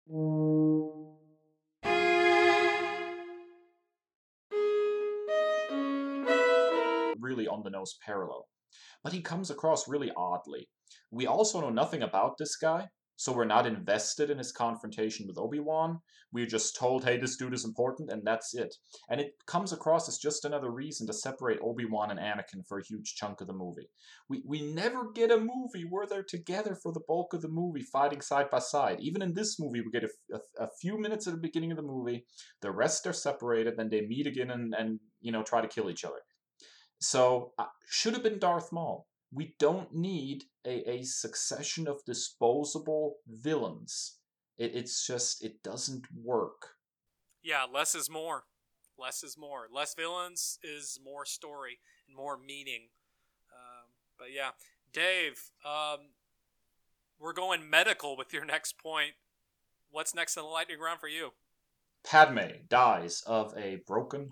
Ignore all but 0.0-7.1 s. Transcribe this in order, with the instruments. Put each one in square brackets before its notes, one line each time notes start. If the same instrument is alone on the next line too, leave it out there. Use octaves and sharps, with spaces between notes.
[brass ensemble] D#3
[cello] F4 G#4
[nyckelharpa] G#4
D#5
C#4
B4 E5
E4 A#4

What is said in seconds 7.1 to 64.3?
really on the nose parallel. But he comes across really oddly. We also know nothing about this guy, so we're not invested in his confrontation with Obi-Wan. We're just told, hey, this dude is important, and that's it. And it comes across as just another reason to separate Obi-Wan and Anakin for a huge chunk of the movie. We, we never get a movie where they're together for the bulk of the movie, fighting side by side. Even in this movie, we get a, a, a few minutes at the beginning of the movie. The rest are separated, then they meet again and, and you know, try to kill each other. So, uh, should have been Darth Maul we don't need a, a succession of disposable villains. It, it's just, it doesn't work. Yeah, less is more. Less is more. Less villains is more story and more meaning. Um, but yeah, Dave, um, we're going medical with your next point. What's next in the lightning round for you? Padme dies of a broken